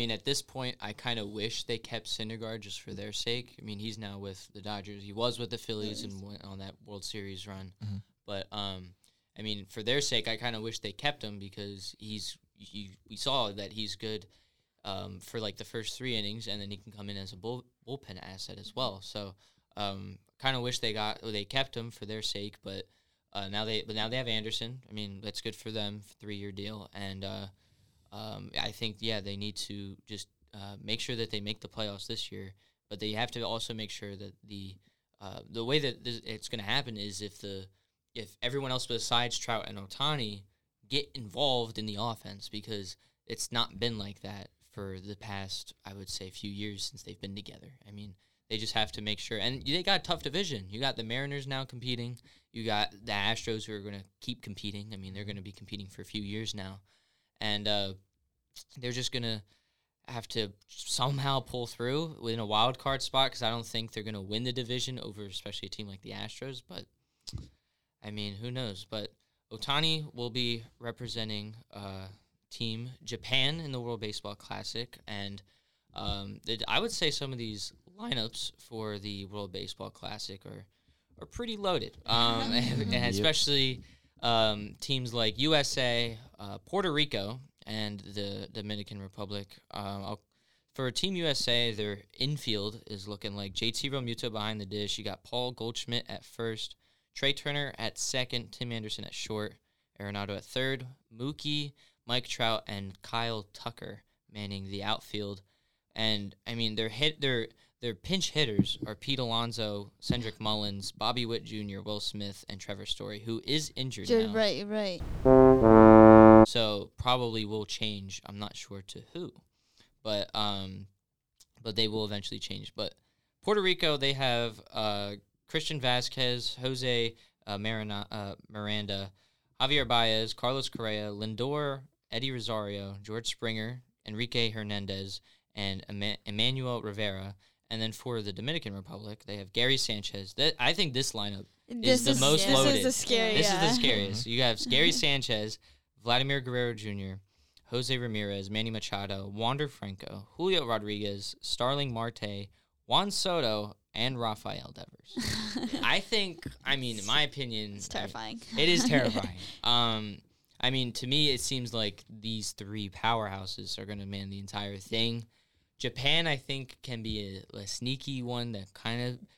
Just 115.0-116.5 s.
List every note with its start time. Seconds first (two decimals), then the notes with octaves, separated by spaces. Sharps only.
115.25 C3
115.62 A2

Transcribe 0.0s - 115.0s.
mean, at this point, I kind of wish they kept Syndergaard just for their sake. I mean, he's now with the Dodgers. He was with the Phillies and went on that World Series run. But um, I mean, for their sake, I kind of wish they kept him because he's he, we saw that he's good um, for like the first three innings, and then he can come in as a bull, bullpen asset as well. So, um, kind of wish they got they kept him for their sake, but uh, now they but now they have Anderson. I mean, that's good for them, three year deal, and uh, um, I think yeah they need to just uh, make sure that they make the playoffs this year, but they have to also make sure that the uh, the way that this, it's going to happen is if the if everyone else besides Trout and Ohtani get involved in the offense because it's not been like that for the past I would say few years since they've been together. I mean, they just have to make sure and they got a tough division. You got the Mariners now competing. You got the Astros who are going to keep competing. I mean, they're going to be competing for a few years now. And uh, they're just going to have to somehow pull through within a wild card spot because I don't think they're going to win the division over especially a team like the Astros, but I mean, who knows? But Ohtani will be representing uh, Team Japan in the World Baseball Classic, and um, it, I would say some of these lineups for the World Baseball Classic are are pretty loaded, um, and, and especially um, teams like USA, uh, Puerto Rico, and the Dominican Republic. Um, for Team USA, their infield is looking like JT Realmuto behind the dish. You got Paul Goldschmidt at first. Trea Turner at second, Tim Anderson at short, Arenado at third, Mookie, Mike Trout, and Kyle Tucker manning the outfield. And I mean, their hit their their pinch hitters are Pete Alonso, Cedric Mullins, Bobby Witt Jr., Will Smith, and Trevor Story, who is injured now. Right, right.